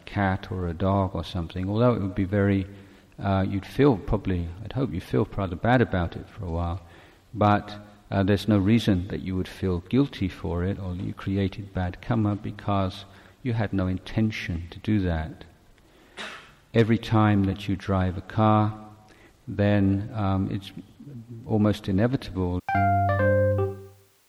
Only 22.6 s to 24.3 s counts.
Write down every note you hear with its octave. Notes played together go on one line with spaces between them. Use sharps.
G5
G2 F5
D5
G2 C5
G4